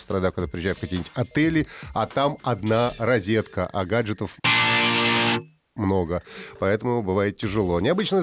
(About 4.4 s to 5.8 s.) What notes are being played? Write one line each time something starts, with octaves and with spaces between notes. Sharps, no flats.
A#2 D4